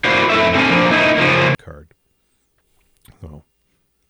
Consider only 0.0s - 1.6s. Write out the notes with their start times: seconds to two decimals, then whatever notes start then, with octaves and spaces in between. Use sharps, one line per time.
0.05 E4 F#4 A#4 C5 D5 F5
0.30 F2 E4 A4 E5
0.54 D3 C4 G4 A4 A#4 G#5
0.69 F3 A#3 D4
0.91 A#3 D#4 E4
1.18 C#3 F3 A#3